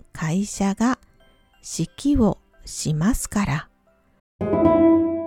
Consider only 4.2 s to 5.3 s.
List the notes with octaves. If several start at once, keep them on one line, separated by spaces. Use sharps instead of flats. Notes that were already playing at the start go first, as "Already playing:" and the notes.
G#3
E4
E4